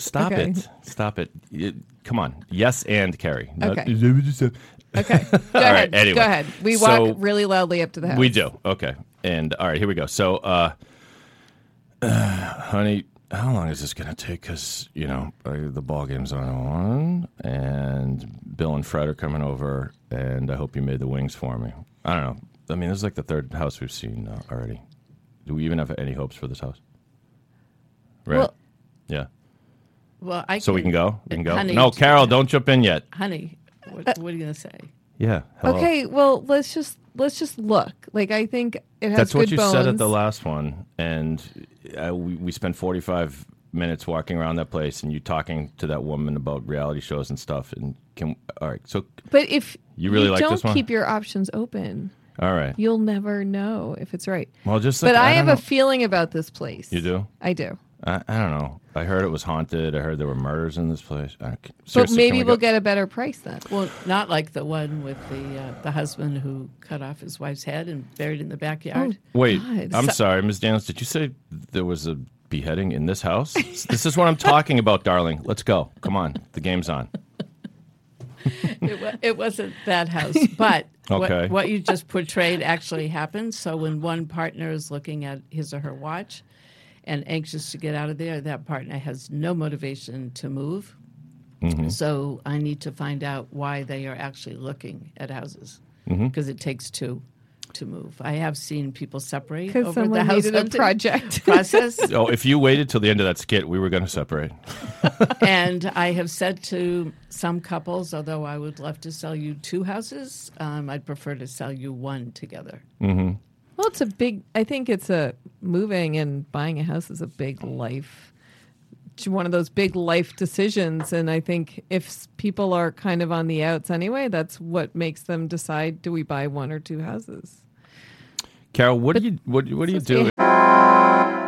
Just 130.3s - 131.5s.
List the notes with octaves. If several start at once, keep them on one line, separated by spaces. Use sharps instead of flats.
F#3 G#3 C4 E4 F4